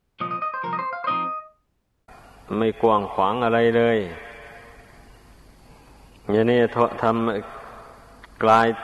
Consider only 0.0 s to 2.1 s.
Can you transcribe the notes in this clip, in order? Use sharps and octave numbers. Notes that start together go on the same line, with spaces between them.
C2 A#2 F3 D#5
D#5
D#5
C5
C2 A#2 F3 A#4
D#5
C5
F5
C5
A#2 F3 C4 D#4 D#5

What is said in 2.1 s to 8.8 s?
ไม่กว้างขวางอะไรเลยอย่างนี้ทำกลาย